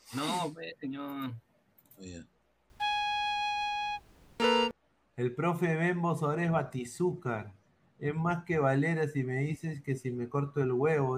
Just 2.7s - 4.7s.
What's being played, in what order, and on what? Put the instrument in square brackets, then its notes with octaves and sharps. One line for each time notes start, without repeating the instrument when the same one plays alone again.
[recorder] G#5
[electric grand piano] A#3 A4 B4 [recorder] A#5